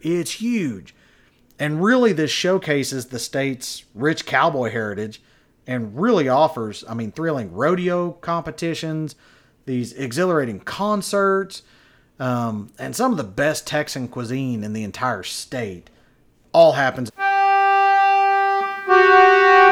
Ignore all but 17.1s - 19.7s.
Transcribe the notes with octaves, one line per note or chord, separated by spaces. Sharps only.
G4
F#4 G4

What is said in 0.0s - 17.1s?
It's huge. And really, this showcases the state's rich cowboy heritage and really offers, I mean, thrilling rodeo competitions, these exhilarating concerts, um, and some of the best Texan cuisine in the entire state all happens